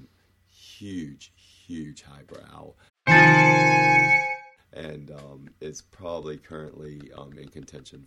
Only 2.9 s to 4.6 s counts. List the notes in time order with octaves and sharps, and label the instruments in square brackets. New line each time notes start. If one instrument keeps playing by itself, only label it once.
[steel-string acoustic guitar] C3 D#3 F3 [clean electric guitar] C5 A5 [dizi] G#5 [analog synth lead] C#7